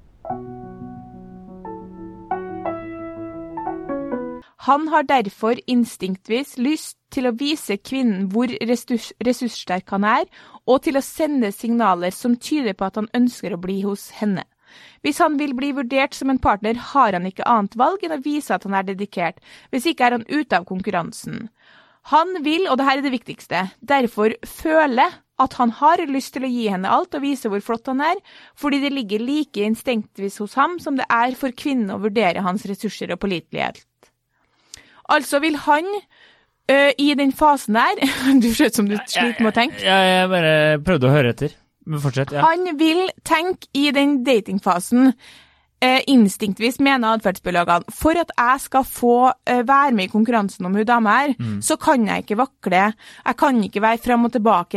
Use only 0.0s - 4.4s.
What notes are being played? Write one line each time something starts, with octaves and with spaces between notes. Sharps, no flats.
E5
B2 F#4 F#5
B2
F#3
B2
B2
F#3
F#3
F#3
A2 A4 A5
F#3
A2
A2
F#3 F#4 F#5
A2
A2 E4 E5
A2
A2
A2
E3
E3
A5
E3 F#4 F#5
E3
C#4 C#5
E3
B3 B4
E3